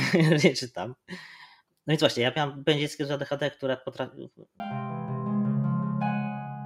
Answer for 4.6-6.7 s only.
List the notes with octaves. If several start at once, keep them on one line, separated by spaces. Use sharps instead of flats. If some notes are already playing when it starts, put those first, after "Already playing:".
Already playing: G#3 F5 G5
C3
E3
C3
G#3
C#3
F3
C#3
G#3 F#5 G#5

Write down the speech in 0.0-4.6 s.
nie czytam. No więc właśnie, ja miałem dzieckiem z ADHD, które potrafi,